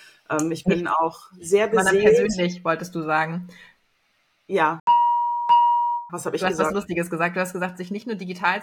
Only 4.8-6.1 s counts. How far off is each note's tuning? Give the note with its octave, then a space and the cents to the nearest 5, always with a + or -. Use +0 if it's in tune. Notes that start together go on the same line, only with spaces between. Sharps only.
A#5 +40
A#5 +40